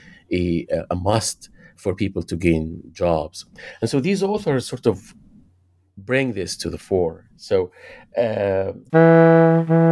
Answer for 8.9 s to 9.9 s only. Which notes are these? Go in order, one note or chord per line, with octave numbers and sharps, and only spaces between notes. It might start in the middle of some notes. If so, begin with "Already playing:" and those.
E3
E3